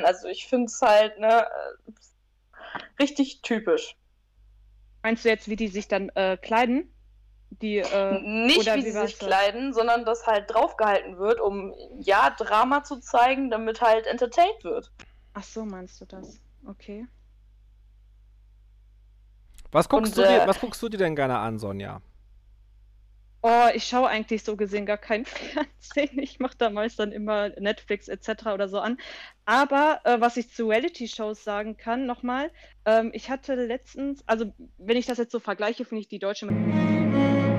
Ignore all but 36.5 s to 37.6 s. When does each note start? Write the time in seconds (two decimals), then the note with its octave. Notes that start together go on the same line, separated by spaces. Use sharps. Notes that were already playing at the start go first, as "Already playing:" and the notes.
Already playing: A2 F3 G#3
36.70 D#4
37.11 C#4